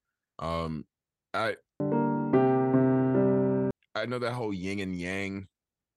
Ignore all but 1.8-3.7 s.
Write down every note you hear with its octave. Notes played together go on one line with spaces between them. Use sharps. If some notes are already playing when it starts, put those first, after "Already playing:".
Already playing: D3 G3
A#3
C3 G4
C3
G3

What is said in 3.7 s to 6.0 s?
I know that whole yin and yang